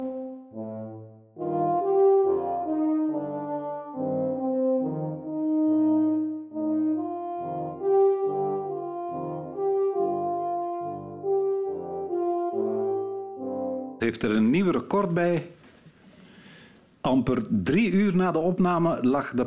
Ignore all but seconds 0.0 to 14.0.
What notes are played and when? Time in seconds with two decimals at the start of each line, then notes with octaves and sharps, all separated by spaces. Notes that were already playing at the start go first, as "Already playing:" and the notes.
Already playing: C4
0.53 A2
1.38 G2 D#3 F4
1.82 G4
2.24 F2 D3 F4
2.66 D#4
3.09 G2 D3 D4
3.95 G2 D#3 C4
4.38 C4
4.80 F2 D#3
5.24 D#4
5.67 A2
6.52 A2 D#4
6.95 F4
7.38 F2 C3 D#3
7.80 G4
8.23 G2 D3 G4
8.67 F4
9.09 F2 C3 D#3
9.52 G4
9.94 G2 D3 F4
10.81 G2 D3
11.24 G4
11.66 F2 D3 G4
12.10 F4
12.52 A2 G4
13.38 G2 D3 C4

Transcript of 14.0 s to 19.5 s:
heeft er een nieuw record bij. Amper drie uur na de opname lag de